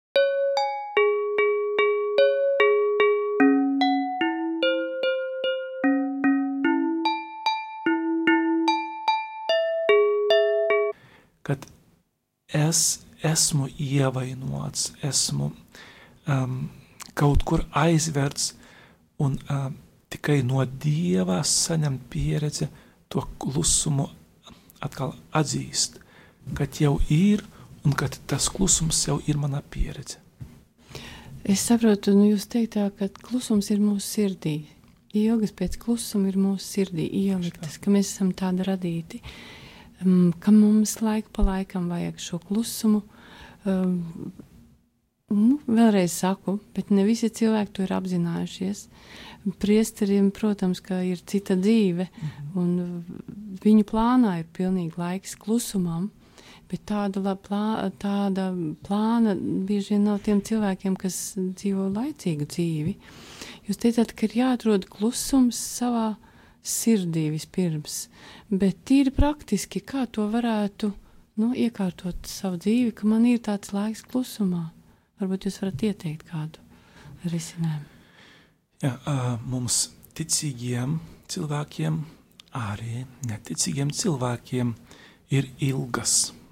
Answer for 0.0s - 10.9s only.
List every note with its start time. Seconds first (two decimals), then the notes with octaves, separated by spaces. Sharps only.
0.16 C#5
0.57 G#5
0.97 G#4
1.38 G#4
1.79 G#4
2.18 C#5
2.60 G#4
3.00 G#4
3.40 C#4
3.81 F#5
4.21 E4
4.63 C5
5.03 C5
5.44 C5
5.84 C#4
6.24 C#4
6.64 E4
7.05 A5
7.46 A5
7.86 E4
8.27 E4
8.68 A5
9.08 A5
9.49 E5
9.89 G#4
10.30 E5
10.70 G#4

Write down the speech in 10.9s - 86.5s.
ka es esmu ievainots, esmu um, kaut kur aizverts un um, tikai no Dieva saņemt pieredzi, to klusumu atkal atzīst, kad jau ir un ka tas klusums jau ir mana pieredze. Es saprotu, nu jūs teiktā, ka klusums ir mūsu sirdī. Ilgas pēc klusuma ir mūsu sirdī ieliktas, ka mēs esam tādi radīti. um, ka mums laika pa laikam vajag šo klusumu. Um, nu, vēlreiz saku, bet ne visi cilvēki to ir apzinājušies. Priesteriem, protams, ka ir cita dzīve, mhm. un viņu plānā ir pilnīgi laiks klusumam. Bet tāda, plā, tāda plāna bieži vien nav tiem cilvēkiem, kas dzīvo laicīgu dzīvi. Jūs teicāt, ka ir jāatrod klusums savā sirdī vispirms, bet tīri praktiski, kā to varētu nu, iekārtot savu dzīvi, ka man ir tāds laiks klusumā. Varbūt jūs varat ieteikt kādu risinājumu. Jā, mums ticīgiem cilvēkiem, arī neticīgiem cilvēkiem ir ilgas